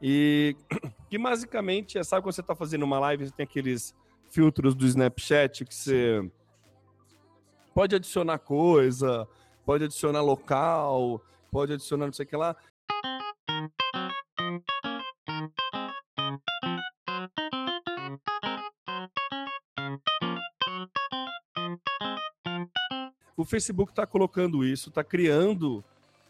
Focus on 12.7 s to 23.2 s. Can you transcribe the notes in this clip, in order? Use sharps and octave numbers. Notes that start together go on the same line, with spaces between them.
G#4
C4
G#4
D#3 A#4
C5
F#3 C4
C#5
F3 D#5
C#5
A#3 C#4
C5
D#3 A#4
C5
G#3 C4
C#5
C#3 D#5
F5
F3 C4
F#5
F#3 C5
D#4
C4
F4
F4
C#3 F#4
G#4
G#3 C4 A#4
G#4
F#3 C5
C#5
C#4
C#5
C#3 F5
D#5
F3 A#3 C#4
F5
C5
F#3 C#5
C#5
C4
F5
F3 D#5
C#5
G#3 C4
D#5
F3 F5
F#5
C4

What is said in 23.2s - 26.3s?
O Facebook está colocando isso, está criando